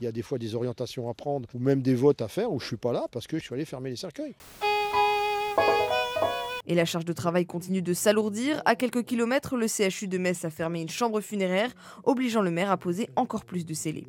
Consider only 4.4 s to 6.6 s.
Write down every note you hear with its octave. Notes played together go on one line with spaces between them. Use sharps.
G#4
G#4 G#5 B5
G#4 A#4 C#5
A#4 C#5
B4 D#5
B4 D#5 F#5
D#5
B4 C#5 F5